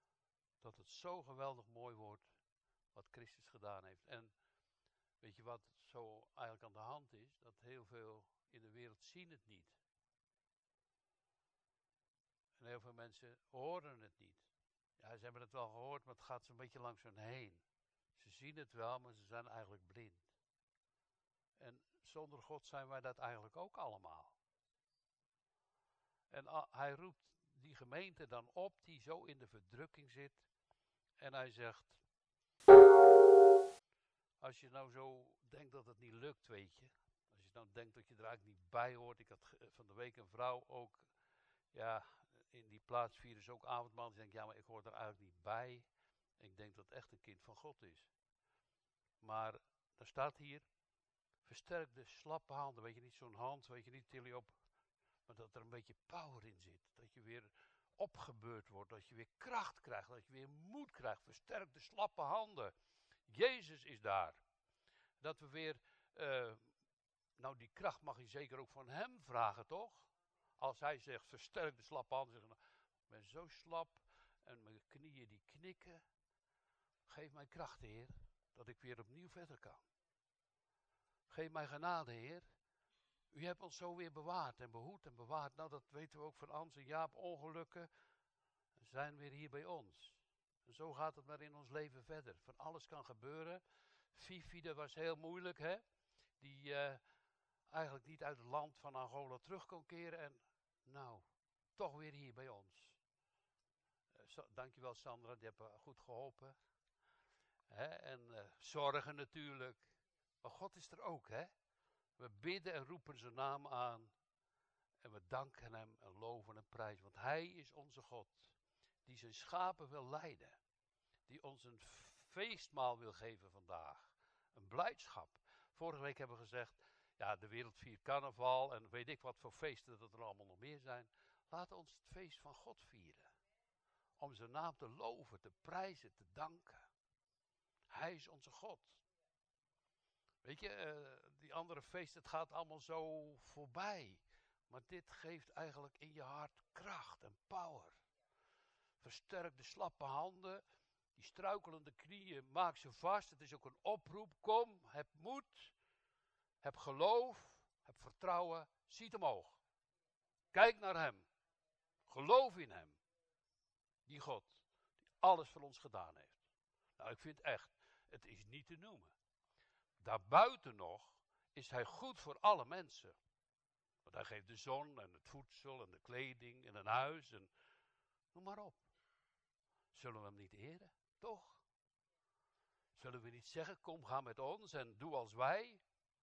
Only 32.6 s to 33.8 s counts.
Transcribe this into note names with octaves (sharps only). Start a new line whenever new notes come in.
G4 G#4 A#4 C#5 F5 F#5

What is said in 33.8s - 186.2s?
als je nou zo denkt dat het niet lukt, weet je. Als je nou denkt dat je er eigenlijk niet bij hoort. Ik had van de week een vrouw ook, ja, in die plaats vieren ze ook avondmaal. Die denkt, ja, maar ik hoor er eigenlijk niet bij. Ik denk dat het echt een kind van God is. Maar er staat hier, versterk de slappe handen. Weet je niet, zo'n hand, weet je niet, til je op. Maar dat er een beetje power in zit. Dat je weer opgebeurd wordt. Dat je weer kracht krijgt. Dat je weer moed krijgt. Versterk de slappe handen. Jezus is daar. Dat we weer, uh, nou die kracht mag je zeker ook van hem vragen, toch? Als hij zegt, versterk de slappe handen. Zeggen, nou, ik ben zo slap en mijn knieën die knikken. Geef mij kracht, Heer, dat ik weer opnieuw verder kan. Geef mij genade, Heer. U hebt ons zo weer bewaard en behoed en bewaard. Nou, dat weten we ook van Ans Jaap. Ongelukken zijn weer hier bij ons. Zo gaat het maar in ons leven verder. Van alles kan gebeuren. Fifi, dat was heel moeilijk, hè? Die uh, eigenlijk niet uit het land van Angola terug kon keren. En nou, toch weer hier bij ons. Uh, so, dankjewel Sandra, die hebt goed geholpen. En uh, zorgen natuurlijk. Maar God is er ook, hè? We bidden en roepen zijn naam aan. En we danken hem en loven en prijzen. Want hij is onze God. Die zijn schapen wil leiden. Die ons een feestmaal wil geven vandaag. Een blijdschap. Vorige week hebben we gezegd. Ja, de wereld viert carnaval. En weet ik wat voor feesten dat er allemaal nog meer zijn. Laten ons het feest van God vieren. Om zijn naam te loven, te prijzen, te danken. Hij is onze God. Weet je, uh, die andere feesten, het gaat allemaal zo voorbij. Maar dit geeft eigenlijk in je hart kracht en power. Versterk de slappe handen, die struikelende knieën, maak ze vast. Het is ook een oproep. Kom, heb moed, heb geloof, heb vertrouwen. Ziet omhoog. Kijk naar Hem. Geloof in Hem. Die God, die alles voor ons gedaan heeft. Nou, ik vind echt, het is niet te noemen. Daarbuiten nog is hij goed voor alle mensen. Want hij geeft de zon en het voedsel en de kleding en een huis en noem maar op. Zullen we hem niet eren? Toch? Zullen we niet zeggen, kom ga met ons en doe als wij?